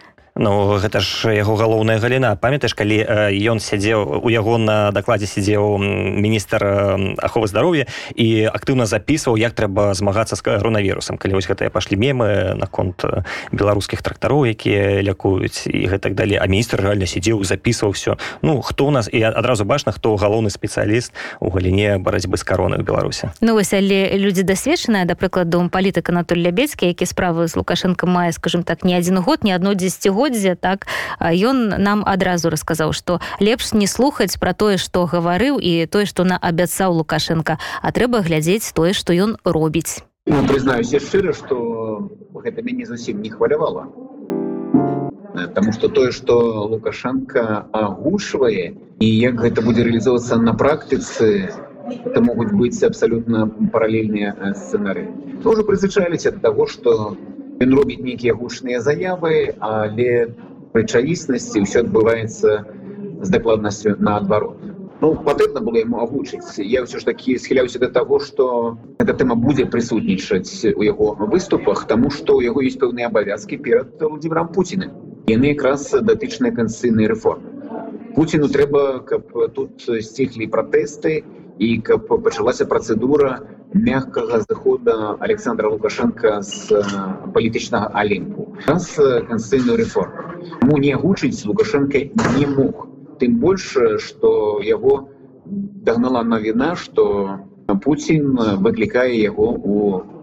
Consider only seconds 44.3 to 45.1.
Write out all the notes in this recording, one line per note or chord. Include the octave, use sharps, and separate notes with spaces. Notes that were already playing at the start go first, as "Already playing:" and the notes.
Already playing: E3 G3 B3 D4 G4
C#3 F#3 A3 D4 F4